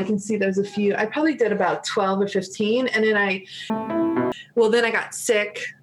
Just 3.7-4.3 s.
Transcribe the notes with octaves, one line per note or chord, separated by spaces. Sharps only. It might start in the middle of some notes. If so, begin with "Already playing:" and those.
Already playing: A3
E4
B2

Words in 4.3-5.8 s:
well, then I got sick